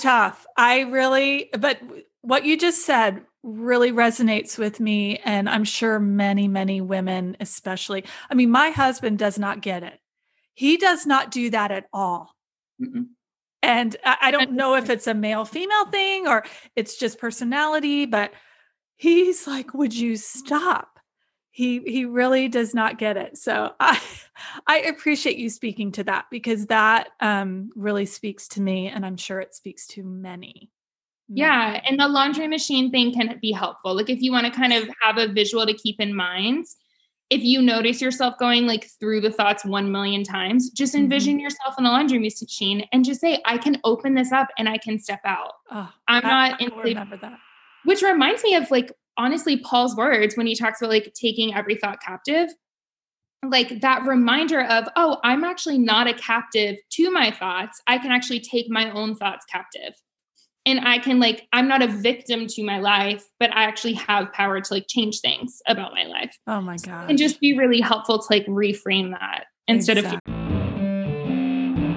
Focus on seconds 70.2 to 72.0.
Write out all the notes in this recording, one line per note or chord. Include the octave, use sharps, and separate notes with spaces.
A1
D#1 F#2 B2 G3
G3
D3
F#3 C4
G#1 E3 F3 D4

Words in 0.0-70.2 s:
tough. I really, but what you just said really resonates with me. And I'm sure many, many women, especially. I mean, my husband does not get it. He does not do that at all. Mm-mm. And I, I don't know if it's a male female thing or it's just personality, but he's like, "Would you stop?" He he really does not get it. So I I appreciate you speaking to that because that um, really speaks to me, and I'm sure it speaks to many. Yeah, and the laundry machine thing can be helpful. Like if you want to kind of have a visual to keep in mind, if you notice yourself going like through the thoughts 1 million times, just envision mm-hmm. yourself in the laundry machine and just say, I can open this up and I can step out. Oh, I'm I, not in remember that. Which reminds me of like honestly Paul's words when he talks about like taking every thought captive. Like that reminder of, oh, I'm actually not a captive to my thoughts. I can actually take my own thoughts captive. And I can like, I'm not a victim to my life, but I actually have power to like change things about my life. Oh my God. And just be really helpful to like reframe that instead exactly.